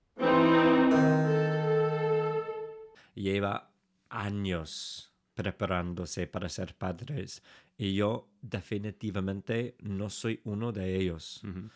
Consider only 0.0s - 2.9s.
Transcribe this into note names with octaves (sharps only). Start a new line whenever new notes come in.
E3 C4 D#4
D#3
A4
A4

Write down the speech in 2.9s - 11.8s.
lleva años preparándose para ser padres y yo definitivamente no soy uno de ellos